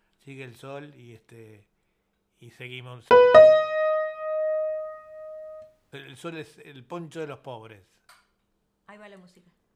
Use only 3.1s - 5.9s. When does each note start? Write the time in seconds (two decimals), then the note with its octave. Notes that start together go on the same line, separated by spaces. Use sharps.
3.11 B4
3.34 D#5